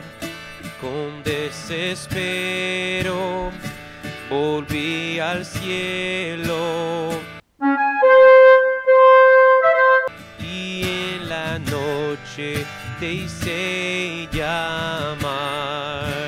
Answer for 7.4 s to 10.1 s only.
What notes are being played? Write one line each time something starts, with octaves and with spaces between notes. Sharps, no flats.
C#4
G#5
C5
C5
E5
C5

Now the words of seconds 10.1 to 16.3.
y en la noche te hice llamar.